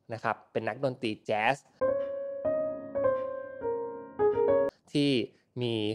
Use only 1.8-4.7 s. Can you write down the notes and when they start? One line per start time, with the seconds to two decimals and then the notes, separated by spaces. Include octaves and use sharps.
1.81 C5
1.88 C#5
2.45 D#5
2.95 C#5
3.04 C5
3.61 A#4
4.19 G#4
4.33 A#4
4.48 C#5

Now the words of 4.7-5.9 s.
ที่มี